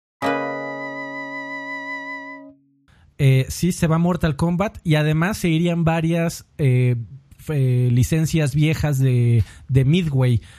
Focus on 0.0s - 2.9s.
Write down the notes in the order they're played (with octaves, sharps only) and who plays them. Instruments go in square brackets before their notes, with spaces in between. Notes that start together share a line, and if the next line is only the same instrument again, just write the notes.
[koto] C#3 A#3 B4 [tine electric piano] C#4 D#5 [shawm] B5